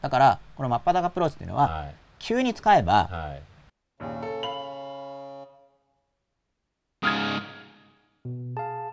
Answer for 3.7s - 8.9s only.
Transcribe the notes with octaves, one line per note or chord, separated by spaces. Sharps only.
A#1 D#2 C#3
A4
F5 B5 F#7
G#2 C#3 D#6 F6 G#6
B2
G#4 F5 A5